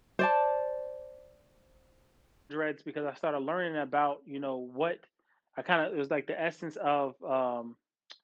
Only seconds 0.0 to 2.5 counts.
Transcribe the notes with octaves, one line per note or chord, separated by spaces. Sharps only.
C5 D5 A5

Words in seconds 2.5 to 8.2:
dreads because I started learning about, you know, what I kind of it was like the essence of um,